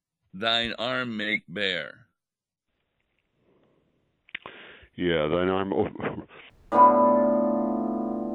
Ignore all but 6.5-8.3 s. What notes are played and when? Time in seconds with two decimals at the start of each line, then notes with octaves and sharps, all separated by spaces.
6.72 A2 D3 B3 F4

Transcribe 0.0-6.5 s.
thine arm make bare. Yeah, thine arm.